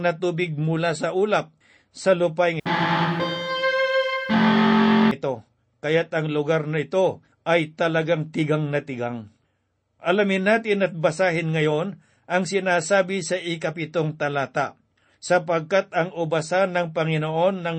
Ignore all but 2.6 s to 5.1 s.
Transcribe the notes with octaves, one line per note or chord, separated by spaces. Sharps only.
E3 F3
C5
F3 A3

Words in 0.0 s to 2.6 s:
na tubig mula sa ulap sa lupaing